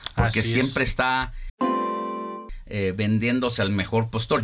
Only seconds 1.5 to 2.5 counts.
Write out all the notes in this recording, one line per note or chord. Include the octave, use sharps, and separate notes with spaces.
G3 A3 C4 F4 B4 D5 C6